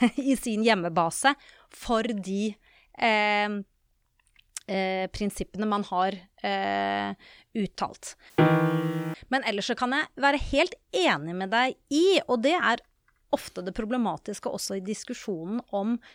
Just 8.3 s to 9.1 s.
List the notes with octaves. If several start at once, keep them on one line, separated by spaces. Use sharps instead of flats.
D#3 E3